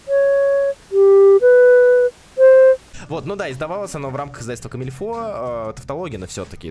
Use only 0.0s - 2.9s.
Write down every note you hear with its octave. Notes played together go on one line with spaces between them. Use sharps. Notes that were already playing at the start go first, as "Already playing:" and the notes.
C#5
G4
B4
C5